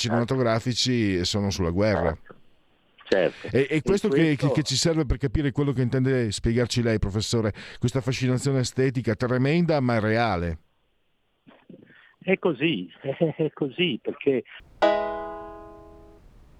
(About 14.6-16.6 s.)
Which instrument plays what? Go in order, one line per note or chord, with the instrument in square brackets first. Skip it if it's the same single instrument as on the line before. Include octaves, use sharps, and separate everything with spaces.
[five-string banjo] G#3 E4 G#4 B4 D#5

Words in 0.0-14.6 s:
cinematografici sono sulla guerra. Certo. E, e, questo, questo... Che, che, ci serve per capire quello che intende spiegarci lei, professore, questa fascinazione estetica tremenda ma reale. È così, è così, perché